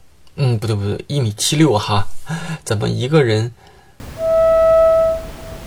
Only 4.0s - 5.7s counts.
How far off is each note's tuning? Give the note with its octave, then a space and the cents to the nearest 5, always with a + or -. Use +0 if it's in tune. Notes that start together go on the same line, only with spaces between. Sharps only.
E5 -20